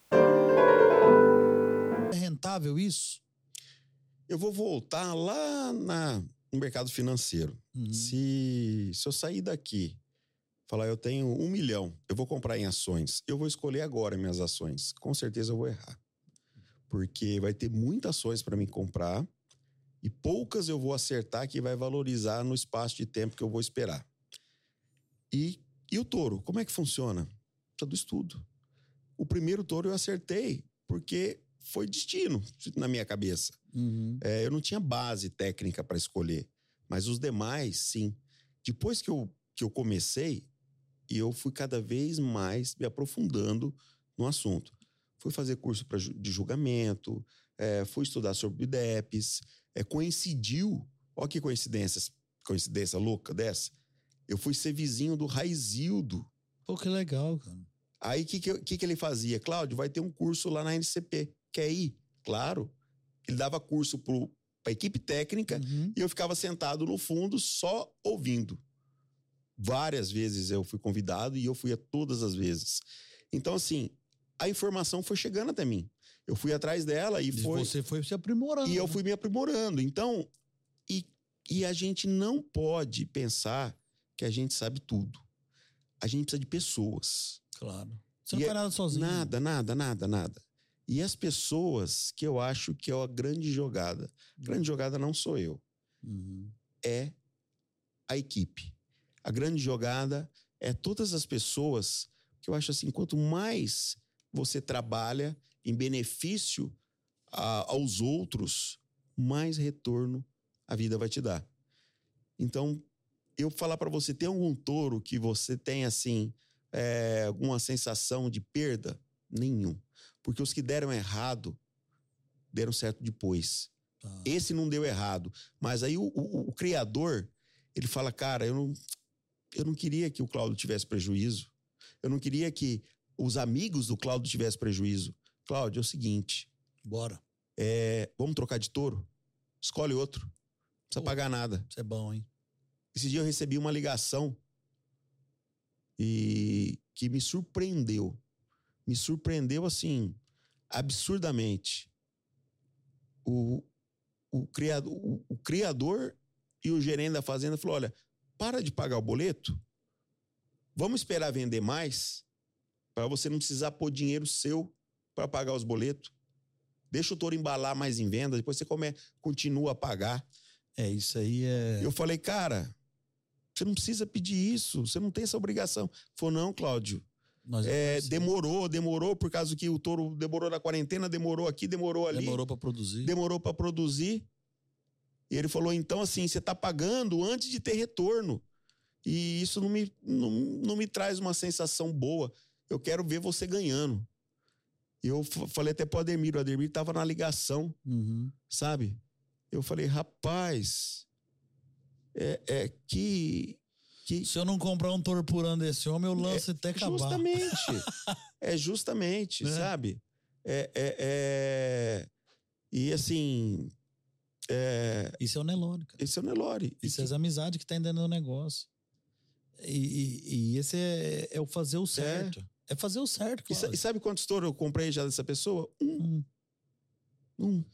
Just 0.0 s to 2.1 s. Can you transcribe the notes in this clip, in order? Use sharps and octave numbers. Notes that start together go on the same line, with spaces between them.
D#3 G3 A#3 D4 C5 D5
C5
B4 C#5
A#4 C5
A#4 C5
A4 B4
G#2 D#3 G3 B3 D4 A4 B4
A2 F3 A#3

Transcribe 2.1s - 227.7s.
rentável isso? Eu vou voltar lá na, no mercado financeiro. Uhum. Se, se eu sair daqui, falar eu tenho um milhão, eu vou comprar em ações, eu vou escolher agora minhas ações. Com certeza eu vou errar. Porque vai ter muitas ações para mim comprar e poucas eu vou acertar que vai valorizar no espaço de tempo que eu vou esperar. E, e o touro, como é que funciona? Precisa do estudo. O primeiro touro eu acertei porque foi destino na minha cabeça. Uhum. É, eu não tinha base técnica para escolher, mas os demais, sim. Depois que eu, que eu comecei, eu fui cada vez mais me aprofundando no assunto. Fui fazer curso pra, de julgamento, é, fui estudar sobre IDEPs, é, coincidiu, olha que coincidência, coincidência louca dessa. Eu fui ser vizinho do Raizildo. Pô, que legal, cara. Aí o que, que, que, ele fazia? Cláudio, vai ter um curso lá na NCP. Quer ir? Claro. Ele dava curso para a equipe técnica Uhum. e eu ficava sentado no fundo só ouvindo. Várias vezes eu fui convidado e eu fui a todas as vezes. Então, assim, a informação foi chegando até mim. Eu fui atrás dela e E foi. Você foi se aprimorando. E eu né? fui me aprimorando. Então, e, e a gente não pode pensar que a gente sabe tudo. A gente precisa de pessoas. Claro. Você não E faz é- nada sozinho. Nada, nada, nada, nada. E as pessoas que eu acho que é a grande jogada. A grande jogada não sou eu, Uhum. é a equipe. A grande jogada é todas as pessoas que eu acho assim, quanto mais você trabalha em benefício a- aos outros, mais retorno a vida vai te dar. Então, eu falar para você, tem algum touro que você tem assim, é, alguma sensação de perda? Nenhum. Porque os que deram errado, deram certo depois. Tá. Esse não deu errado. Mas aí o, o- o criador, ele fala, cara, eu não, eu não queria que o Cláudio tivesse prejuízo. Eu não queria que os amigos do Cláudio tivessem prejuízo. Cláudio, é o seguinte, Bora. é, vamos trocar de touro? Escolhe outro. Não precisa Pô. pagar nada. Isso é bom, hein? Esse dia eu recebi uma ligação e que me surpreendeu. Me surpreendeu assim, absurdamente. O, o, criador, o, o criador e o gerente da fazenda falou: olha, para de pagar o boleto, vamos esperar vender mais para você não precisar pôr dinheiro seu para pagar os boletos. Deixa o touro embalar mais em venda, depois você come, continua a pagar. É, isso aí é. Eu falei, cara, você não precisa pedir isso, você não tem essa obrigação. Falou, não, Cláudio. Nós É, conhecemos. demorou, demorou, por causa que o touro demorou na quarentena, demorou aqui, demorou ali, Demorou pra produzir. demorou para produzir. E ele falou, então, assim, você está pagando antes de ter retorno. E isso não me, não, não me traz uma sensação boa. Eu quero ver você ganhando. Eu falei até pro Ademir, o Ademir estava na ligação Uhum. sabe? Eu falei, rapaz, é, é que. Se eu não comprar um touro por ano desse homem, eu lanço até acabar. justamente. é justamente, Né? sabe? É, é, é- E assim. É... Isso é o Nelore, cara. Esse é o Nelore. Isso é as amizades que tem dentro do negócio. E, e- e esse é, é o fazer o certo. É, fazer o certo, E, claro. e sabe quantos touros eu comprei já dessa pessoa? Um. Um.